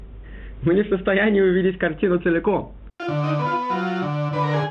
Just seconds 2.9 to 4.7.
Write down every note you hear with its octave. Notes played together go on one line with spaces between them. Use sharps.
F4
D3
D#4
B3
F4
F#3 F4
D3
D3 B4
A#4
G#4